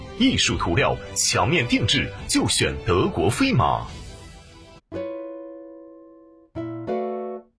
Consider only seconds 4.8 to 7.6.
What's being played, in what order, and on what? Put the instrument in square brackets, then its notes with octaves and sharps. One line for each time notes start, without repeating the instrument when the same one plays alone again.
[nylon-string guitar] E4 F4 G4 B4 C#5
A#2 E4 E5
A3 F#4 A4 B4 D5 F5